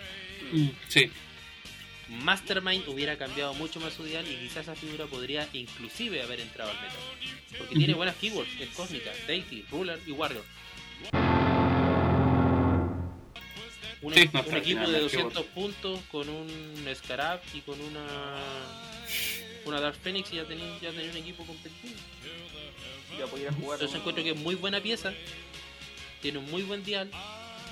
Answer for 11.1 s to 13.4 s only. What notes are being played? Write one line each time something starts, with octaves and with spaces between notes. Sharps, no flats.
F2 C3 F3 A3 C#4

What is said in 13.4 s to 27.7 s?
Un, Sí, no, equipo de las 200 puntos con un Scarab y con una una Dark Phoenix y ya tenía, ya tenía un equipo competitivo. Ya podía jugar. Entonces encuentro que es muy buena pieza, tiene un muy buen dial,